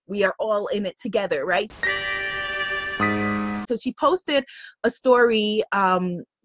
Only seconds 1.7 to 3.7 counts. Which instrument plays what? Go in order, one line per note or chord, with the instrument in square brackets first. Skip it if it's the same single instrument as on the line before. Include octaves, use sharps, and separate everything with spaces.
[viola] G4 D5 [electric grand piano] A#6 B6
[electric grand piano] G#2 D#6 B6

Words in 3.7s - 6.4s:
So she posted a story um